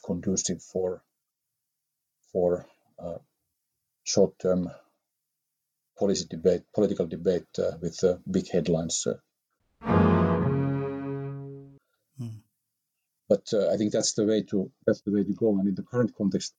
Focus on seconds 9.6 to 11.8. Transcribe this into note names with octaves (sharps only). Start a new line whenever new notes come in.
F#2 E3 F3 G#3 A#3
C#3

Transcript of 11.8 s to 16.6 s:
Mm. But I think that's the way to that's the way to go. And in the current context,